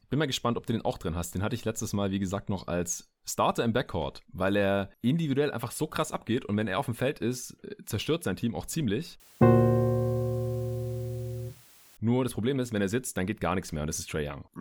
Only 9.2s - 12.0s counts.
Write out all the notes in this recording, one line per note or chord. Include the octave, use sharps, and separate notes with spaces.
D2 A#2 F#4 C5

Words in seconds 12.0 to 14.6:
Nur das Problem ist, wenn er sitzt, dann geht gar nichts mehr und das ist Trey Young. Mhm.